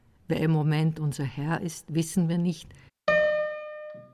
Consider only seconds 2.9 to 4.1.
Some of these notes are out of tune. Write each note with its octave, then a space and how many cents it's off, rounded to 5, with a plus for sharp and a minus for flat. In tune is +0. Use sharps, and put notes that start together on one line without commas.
D#5 -45